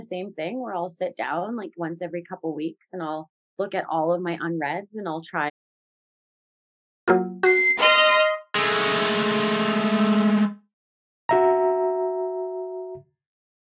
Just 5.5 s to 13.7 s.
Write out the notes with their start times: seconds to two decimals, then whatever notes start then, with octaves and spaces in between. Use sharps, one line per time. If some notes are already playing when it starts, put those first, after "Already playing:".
7.08 F#3 A#3 F4
7.43 F#4 C7
7.78 D#5 C6 F6
8.55 G#3 A3
11.29 F#4 E5 A#5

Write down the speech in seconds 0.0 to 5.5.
same thing where I'll sit down like once every couple weeks and I'll look at all of my unreads and I'll try